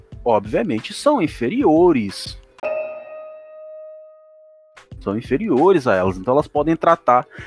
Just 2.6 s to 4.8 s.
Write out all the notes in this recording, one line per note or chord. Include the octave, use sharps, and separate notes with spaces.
D#5 D#7 E7